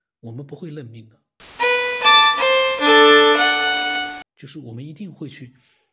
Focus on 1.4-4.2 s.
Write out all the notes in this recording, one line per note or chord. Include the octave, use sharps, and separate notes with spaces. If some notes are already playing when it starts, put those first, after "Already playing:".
B4
A5 D6
C5
D4 A4
F#5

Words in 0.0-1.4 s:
我们不会认命的，